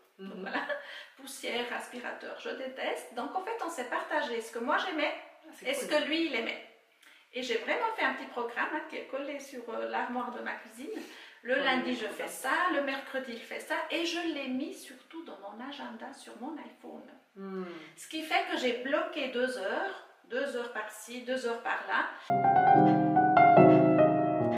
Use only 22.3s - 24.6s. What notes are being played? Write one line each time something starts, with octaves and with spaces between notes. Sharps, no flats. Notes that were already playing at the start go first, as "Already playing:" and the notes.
Already playing: C3 G3 F5
G5
F#5
G5
C3 D#3 G3
F#5
F5
C3 D#3 F#3 E5
D#5
A#2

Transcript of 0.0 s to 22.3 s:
Donc voilà, poussière, aspirateur, je déteste. Donc en fait on s'est partagé ce que moi j'aimais C'est et ce que lui il aimait. Et j'ai vraiment fait un petit programme hein, qui est collé sur euh, l'armoire de ma cuisine. Le lundi, je fais ça. Le mercredi, je fais ça. Et je l'ai mis surtout dans mon agenda sur mon iPhone. Hmm. Ce qui fait que j'ai bloqué deux heures, deux heures par-ci, deux heures par-là.